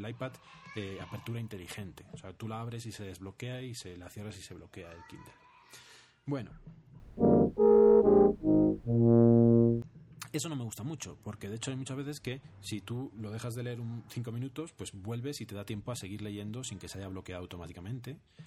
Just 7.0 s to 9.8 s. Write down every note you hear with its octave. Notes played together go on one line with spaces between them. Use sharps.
F#2 D3 E3 G3 G#3 A#3
A3 G#4 A#4
A#1 G#3 G4
G#1 D#3
A#2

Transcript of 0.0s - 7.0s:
el iPad apertura inteligente. O sea, tú la abres y se desbloquea y se la cierras y se bloquea el Kindle. Bueno,